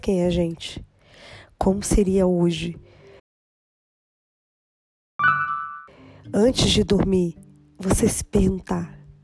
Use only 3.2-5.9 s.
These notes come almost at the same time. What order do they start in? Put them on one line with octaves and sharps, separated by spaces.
D6 F#6 E6